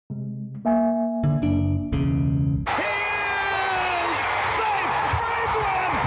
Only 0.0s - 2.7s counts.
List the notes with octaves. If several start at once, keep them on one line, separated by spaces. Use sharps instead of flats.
C3 G#3
A#3 E5 G#5
D3
F#1 D4
E1 C#2 C#3